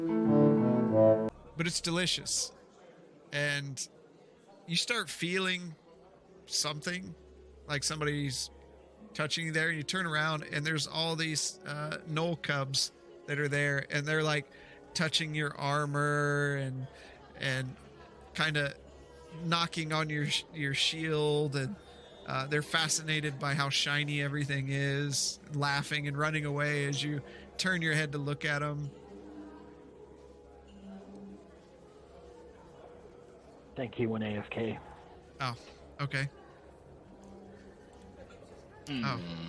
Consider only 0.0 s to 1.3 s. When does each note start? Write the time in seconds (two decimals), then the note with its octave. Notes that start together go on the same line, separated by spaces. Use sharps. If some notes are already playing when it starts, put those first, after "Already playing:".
Already playing: E3
0.09 A3
0.25 A2 D3
0.41 E3
0.57 B2 A3
0.74 A3
0.89 A2 E3
1.06 A3